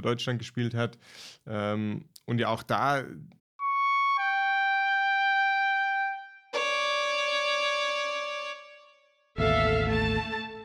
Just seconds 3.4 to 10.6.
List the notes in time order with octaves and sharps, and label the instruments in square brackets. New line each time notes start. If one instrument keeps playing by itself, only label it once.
[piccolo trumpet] C#6
G5
[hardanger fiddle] C#5 D5
[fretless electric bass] A1 D#2 B2 [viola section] A4 E5 F5
[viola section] A3 A5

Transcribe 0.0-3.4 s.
Deutschland gespielt hat. Ähm, und ja auch da,